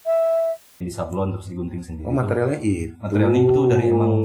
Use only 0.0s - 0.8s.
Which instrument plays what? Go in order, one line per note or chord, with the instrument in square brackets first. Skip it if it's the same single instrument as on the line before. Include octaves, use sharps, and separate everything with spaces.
[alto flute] E5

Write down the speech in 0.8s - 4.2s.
di sablon terus digunting sendiri Oh, materialnya itu. materialnya itu dari emang